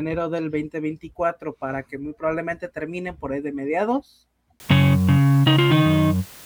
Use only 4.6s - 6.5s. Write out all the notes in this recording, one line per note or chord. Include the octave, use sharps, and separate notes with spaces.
F#2 C#3 C#4
C#3
C#3 D#4
F4
D#3 D#4
F#2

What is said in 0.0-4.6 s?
enero del 2024 para que muy probablemente terminen por ahí de mediados.